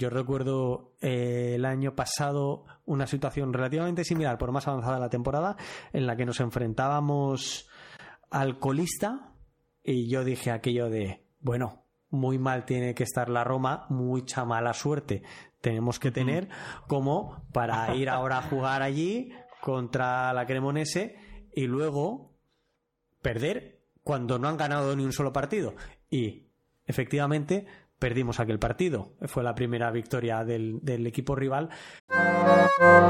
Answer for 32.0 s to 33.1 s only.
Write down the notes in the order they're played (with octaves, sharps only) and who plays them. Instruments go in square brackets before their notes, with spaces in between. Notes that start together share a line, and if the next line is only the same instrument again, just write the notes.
[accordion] G2 F3 C5
C#5
G2 F3 C5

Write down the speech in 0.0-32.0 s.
Yo recuerdo eh, el año pasado una situación relativamente similar, por más avanzada la temporada, en la que nos enfrentábamos al colista y yo dije aquello de, bueno, muy mal tiene que estar la Roma, mucha mala suerte tenemos que tener como para ir ahora a jugar allí contra la Cremonese y luego perder cuando no han ganado ni un solo partido. Y efectivamente perdimos aquel partido. Fue la primera victoria del, equipo rival.